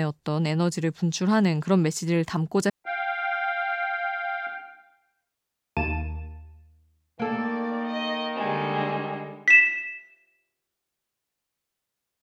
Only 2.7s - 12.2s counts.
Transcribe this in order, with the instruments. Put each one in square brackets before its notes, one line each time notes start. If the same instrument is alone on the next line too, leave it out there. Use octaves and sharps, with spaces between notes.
[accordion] F5 G5
[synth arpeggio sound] D#2 A#3 A5 D#7 E7
[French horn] D#3 [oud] A#3 A4 [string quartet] D5
[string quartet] D#5
D3 G3 G#3
[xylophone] B6 E7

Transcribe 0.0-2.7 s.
어떤 에너지를 분출하는 그런 메시지를 담고자